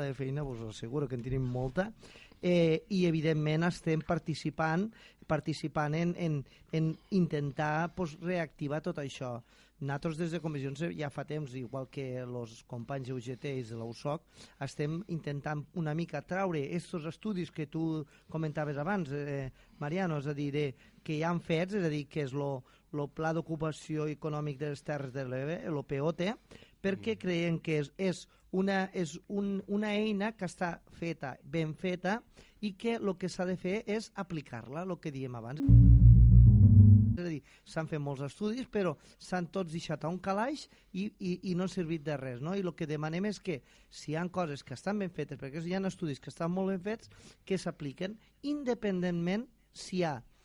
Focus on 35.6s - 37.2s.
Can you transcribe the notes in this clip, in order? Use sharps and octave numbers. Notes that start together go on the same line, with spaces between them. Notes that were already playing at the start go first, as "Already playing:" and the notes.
Already playing: C#4
A#1
A#1
A#1
A#1
A#1
G#2
G#2 A#3
G#2